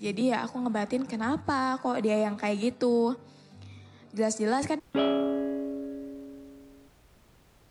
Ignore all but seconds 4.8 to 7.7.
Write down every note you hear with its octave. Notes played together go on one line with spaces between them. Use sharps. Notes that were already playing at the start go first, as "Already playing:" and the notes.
C#4 G#4 D5 E5